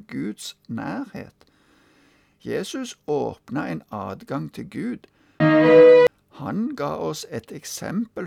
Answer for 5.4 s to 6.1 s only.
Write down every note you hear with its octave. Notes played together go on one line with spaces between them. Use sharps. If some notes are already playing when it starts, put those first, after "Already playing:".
Already playing: D#3 A#3 D#4
B4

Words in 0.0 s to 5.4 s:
Guds nærhet. Jesus åpna en adgang til Gud.